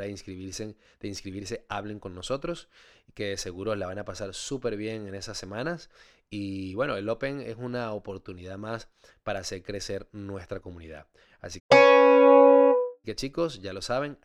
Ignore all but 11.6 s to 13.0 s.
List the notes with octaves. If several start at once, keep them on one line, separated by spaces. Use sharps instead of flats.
C#4 B4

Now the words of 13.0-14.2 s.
que chicos, ya lo saben,